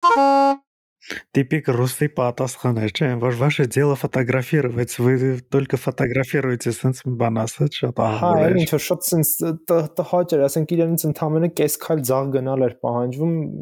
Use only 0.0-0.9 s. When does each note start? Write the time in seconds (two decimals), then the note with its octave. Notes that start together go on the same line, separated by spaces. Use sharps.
0.04 F4
0.10 A#4
0.16 C#4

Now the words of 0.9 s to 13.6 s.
Типик русский պատասխան էր, չէ՞, որ ваше дело фотографировать, вы только фотографируете sense բան ասած շատ ահա։ Հա, ինչ որ շատ sense տհաճ էր, ասենք իրենից ընդամենը կես քայլ ձախ գնալ էր պահանջվում,